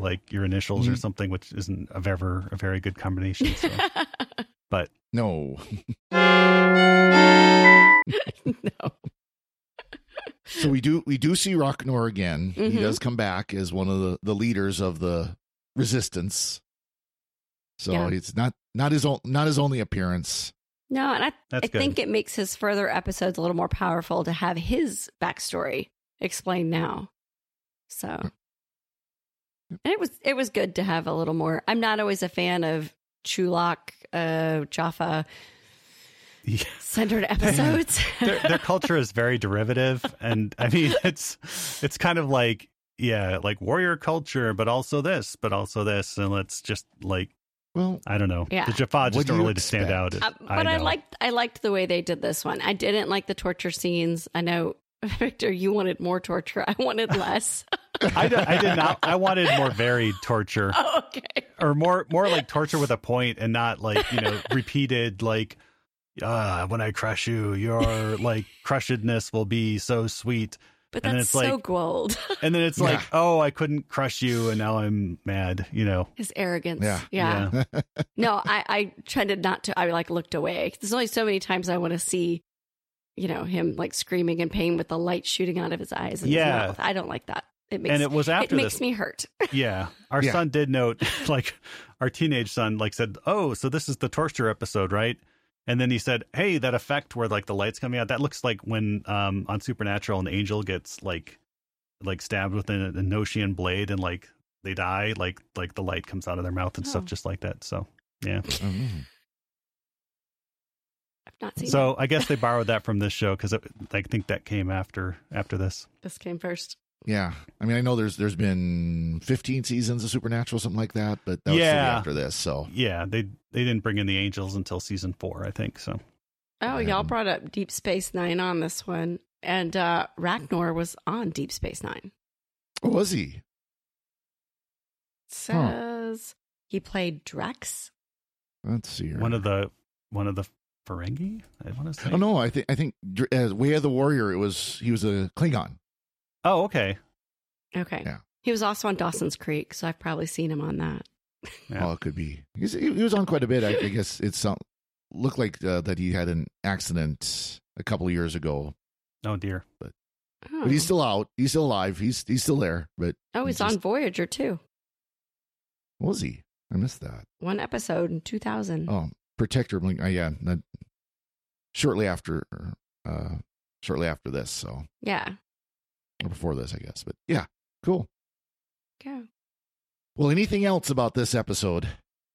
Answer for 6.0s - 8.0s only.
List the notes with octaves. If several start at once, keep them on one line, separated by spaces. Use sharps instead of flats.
F#3 F4 G4 G#4 C5
F#5
C#4 D#4 A4
B5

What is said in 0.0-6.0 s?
like your initials or Mhm. something, which isn't ever a very good combination. So. but No,